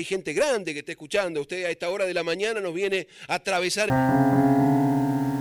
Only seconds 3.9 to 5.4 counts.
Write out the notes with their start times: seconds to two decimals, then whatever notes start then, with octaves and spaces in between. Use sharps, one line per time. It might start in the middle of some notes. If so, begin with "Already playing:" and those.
Already playing: C3
4.09 C#3
4.33 C#3
4.58 D3